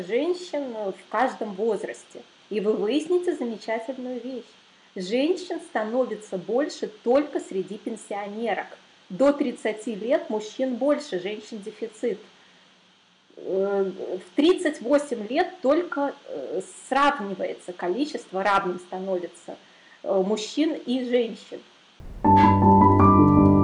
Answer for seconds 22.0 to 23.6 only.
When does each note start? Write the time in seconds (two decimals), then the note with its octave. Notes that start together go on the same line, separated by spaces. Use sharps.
22.24 G2 A5
22.43 G2 B5
22.62 G3 A5
22.81 G2 B5
22.99 G2 D6
23.19 D3
23.37 G2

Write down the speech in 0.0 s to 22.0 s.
женщин в каждом возрасте– и вы выясните замечательную вещь. Женщин становится больше только среди пенсионерок. До 30 лет мужчин больше, женщин дефицит. Э, в 38 лет только э, сравнивается количество, равным становится э, мужчин и женщин.